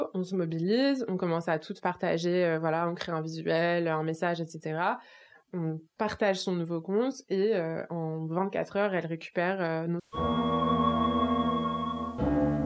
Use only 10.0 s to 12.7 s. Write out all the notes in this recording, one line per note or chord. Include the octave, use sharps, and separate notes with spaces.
E2 A#3 C#6
D2 C#4